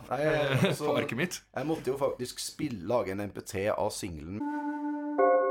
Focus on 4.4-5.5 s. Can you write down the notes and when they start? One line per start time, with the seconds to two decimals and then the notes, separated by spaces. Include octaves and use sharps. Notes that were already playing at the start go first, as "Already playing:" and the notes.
Already playing: D4
5.18 G4 C5 F5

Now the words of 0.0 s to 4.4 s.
nei, eh, altså, på arket mitt. Jeg måtte jo faktisk spille, lage en MP3 av singelen